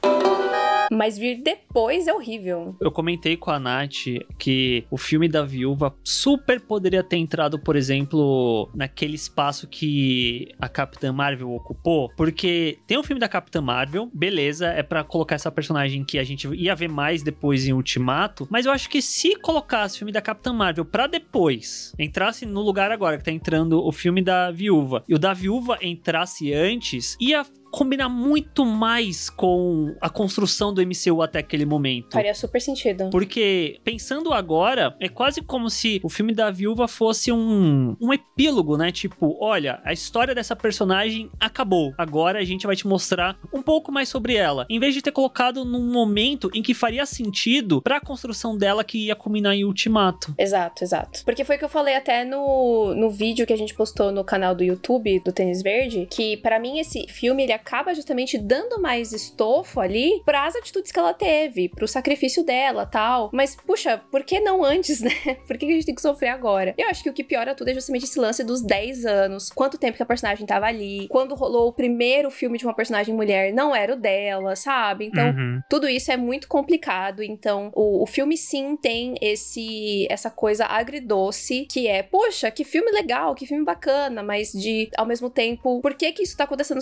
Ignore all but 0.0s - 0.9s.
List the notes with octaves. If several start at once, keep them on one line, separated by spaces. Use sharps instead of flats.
G3 C4 E4
F#3 G4
B4
D#5 G5 G#5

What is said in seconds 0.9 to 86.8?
Mas vir depois é horrível. Eu comentei com a Nath que o filme da viúva super poderia ter entrado, por exemplo, naquele espaço que a Capitã Marvel ocupou, porque tem o filme da Capitã Marvel, beleza, é pra colocar essa personagem que a gente ia ver mais depois em Ultimato, mas eu acho que se colocasse o filme da Capitã Marvel pra depois, entrasse no lugar agora que tá entrando o filme da viúva, e o da viúva entrasse antes, ia combinar muito mais com a construção do MCU até aquele momento. Faria super sentido. Porque, pensando agora, é quase como se o filme da viúva fosse um, um epílogo, né? Tipo, olha, a história dessa personagem acabou. Agora a gente vai te mostrar um pouco mais sobre ela. Em vez de ter colocado num momento em que faria sentido pra construção dela que ia culminar em Ultimato. Exato, exato. Porque foi o que eu falei até no, no vídeo que a gente postou no canal do YouTube do Tênis Verde, que pra mim esse filme ele acaba justamente dando mais estofo ali pras atitudes que ela teve, pro sacrifício dela, tal. Mas puxa, por que não antes, né? Por que a gente tem que sofrer agora? Eu acho que o que piora tudo é justamente esse lance dos 10 anos, quanto tempo que a personagem tava ali, quando rolou o primeiro filme de uma personagem mulher, não era o dela, sabe? Então, Uhum. tudo isso é muito complicado. Então, o, o filme sim tem esse essa coisa agridoce que é, poxa, que filme legal, que filme bacana, mas de ao mesmo tempo, por que que isso tá acontecendo